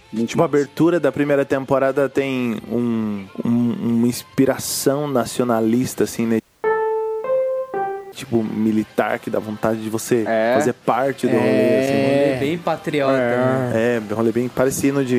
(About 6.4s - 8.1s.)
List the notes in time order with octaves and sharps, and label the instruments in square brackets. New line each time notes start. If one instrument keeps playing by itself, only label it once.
[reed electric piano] A4
C5
G4